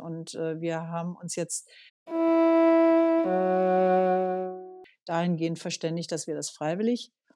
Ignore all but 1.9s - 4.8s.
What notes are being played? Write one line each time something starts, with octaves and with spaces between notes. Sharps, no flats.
E4
F#3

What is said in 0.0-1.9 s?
Und äh, wir haben uns jetzt